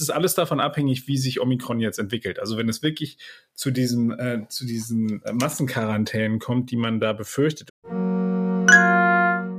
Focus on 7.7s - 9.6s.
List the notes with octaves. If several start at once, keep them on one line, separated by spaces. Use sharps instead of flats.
F#3 A#3
F4 F#6 G#6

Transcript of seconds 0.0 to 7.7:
ist alles davon abhängig, wie sich Omikron jetzt entwickelt. Also wenn es wirklich zu diesem, äh, zu diesen Massenquarantänen kommt, die man da befürchtet